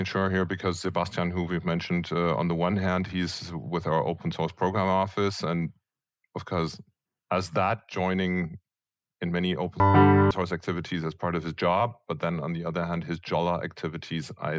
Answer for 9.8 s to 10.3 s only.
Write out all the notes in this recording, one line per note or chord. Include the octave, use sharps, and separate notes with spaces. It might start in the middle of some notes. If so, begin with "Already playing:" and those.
Already playing: G2 A5 B5
D3 G3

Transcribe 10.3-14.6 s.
source activities as part of his job, but then on the other hand, his Jolla activities, I